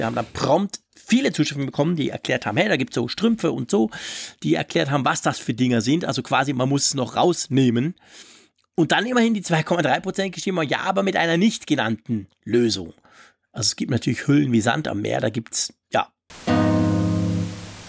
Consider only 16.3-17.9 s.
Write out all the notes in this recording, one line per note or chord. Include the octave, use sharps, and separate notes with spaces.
F2 G#2 B3 D#4